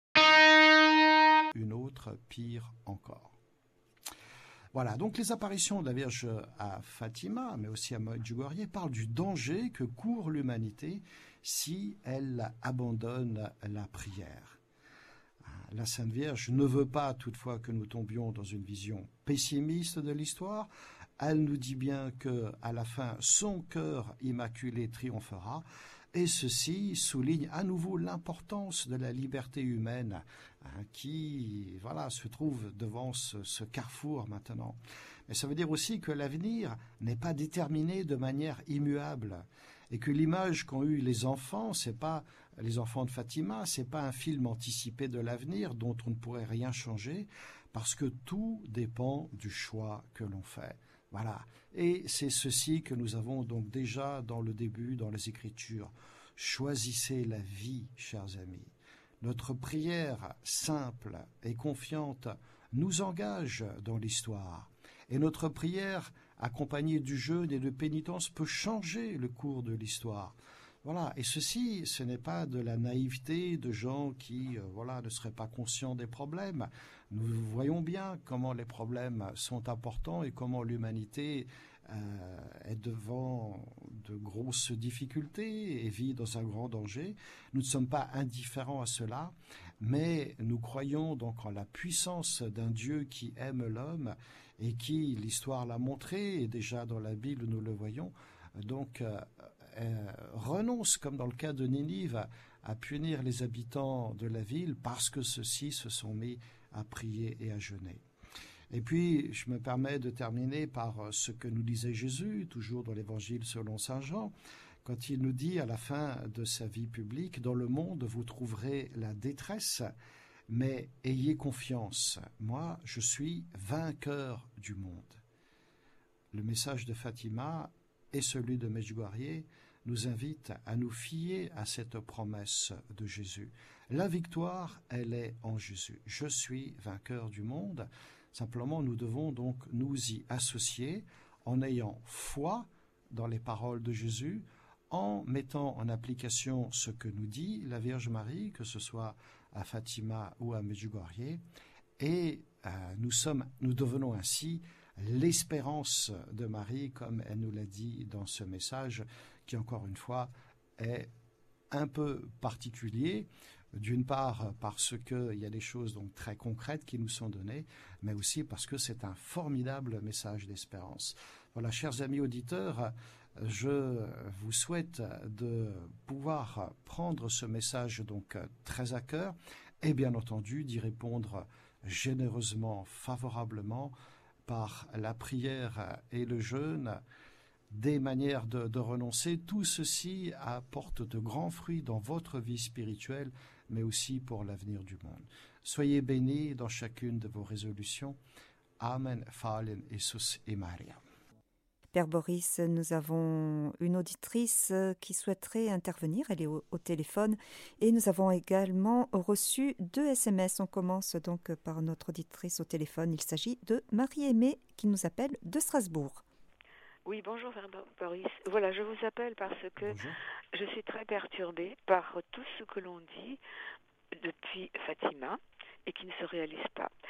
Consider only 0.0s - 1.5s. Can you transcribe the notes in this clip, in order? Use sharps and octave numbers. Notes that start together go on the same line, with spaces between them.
D#4